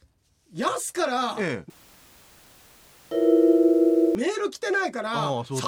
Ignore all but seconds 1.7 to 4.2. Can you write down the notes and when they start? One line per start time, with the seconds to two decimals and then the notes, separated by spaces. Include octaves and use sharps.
3.11 E4 F4 A#4 B4 C#5 E5